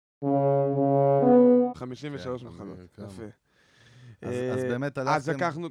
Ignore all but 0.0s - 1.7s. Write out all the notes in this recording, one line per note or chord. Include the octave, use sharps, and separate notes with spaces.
C#3
C#3
B3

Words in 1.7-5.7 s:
53 כן, מחלות. כן. יפה. אז אה, אז באמת אז הלכתם, לקחנו,